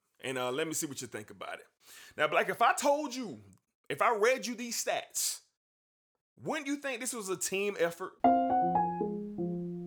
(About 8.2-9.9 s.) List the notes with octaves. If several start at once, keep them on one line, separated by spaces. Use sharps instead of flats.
C4 F5
F#5
F3
G#5
G#3
F3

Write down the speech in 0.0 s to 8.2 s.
and uh, let me see what you think about it. Now, Black, if I told you, if I read you these stats, wouldn't you think this was a team effort?